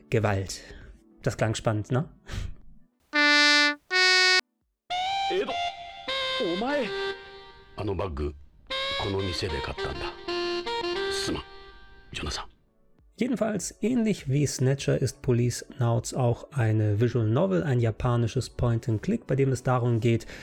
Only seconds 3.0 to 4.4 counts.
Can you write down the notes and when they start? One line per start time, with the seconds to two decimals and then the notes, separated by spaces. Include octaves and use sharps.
3.15 D4
3.93 F#4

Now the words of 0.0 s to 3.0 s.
Gewalt. Das klang spannend, ne?